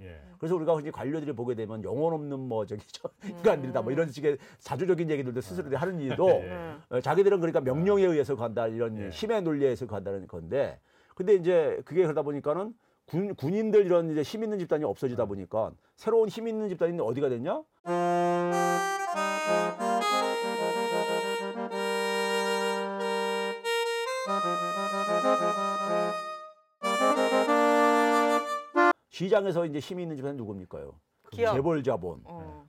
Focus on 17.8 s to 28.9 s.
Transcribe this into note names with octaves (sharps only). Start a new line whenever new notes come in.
F3 F4
G4
G4
F4
G3 D#4
F3 G#3
G3 A#3 F4
G#4
G#3 C4
A#4
G3 A#3
F3 G#3
G3 A#3
F3 G#3
F3 G#3
G3
G3
G3 A#3
G3 A#4
A#4
A#4
A#4
C5
G3 D#5
F3
F3
G3
G3
F3 G#3
G#3 C4
F3 G#3
G3
G3
F3 G#3
G3 A#3 D5
G#3 C4
D4
G#3 C4 A#4
G#3 C4
A#3 D4 D5
D4 F4 D5